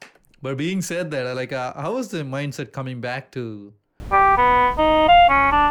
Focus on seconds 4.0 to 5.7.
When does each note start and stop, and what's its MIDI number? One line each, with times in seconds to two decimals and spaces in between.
4.12 4.36 67
4.37 4.69 59
4.78 5.08 63
5.08 5.29 77
5.29 5.50 61
5.51 5.68 62